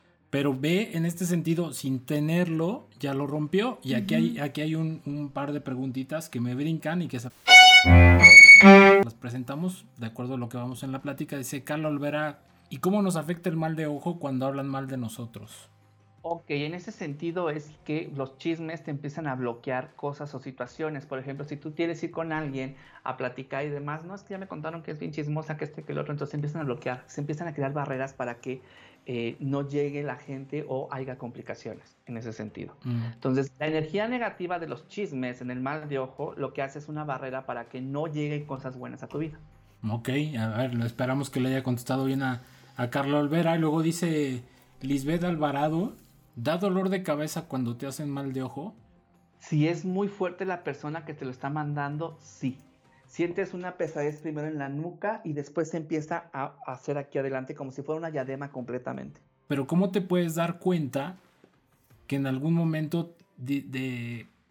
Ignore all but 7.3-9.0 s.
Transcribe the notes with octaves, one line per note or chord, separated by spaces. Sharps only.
F#5
F2
C#7
G3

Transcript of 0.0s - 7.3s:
pero ve en este sentido, sin tenerlo, ya lo rompió. Y aquí hay, aquí hay un, par de preguntitas que me brincan y que se